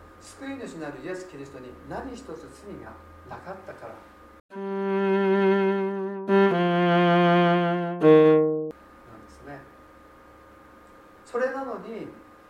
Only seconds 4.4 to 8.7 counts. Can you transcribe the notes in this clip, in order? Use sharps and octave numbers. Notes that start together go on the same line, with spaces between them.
G3
G3
F3
D#3